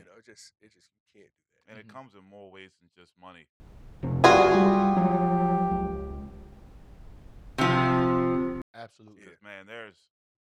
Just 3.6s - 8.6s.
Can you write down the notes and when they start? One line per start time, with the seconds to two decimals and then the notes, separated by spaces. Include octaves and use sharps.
4.03 F1 C3
4.24 F#1 G3 F4 F#4 G#4
4.54 G3 G4
4.96 F3 F#3
5.71 C#2
7.58 C3 F3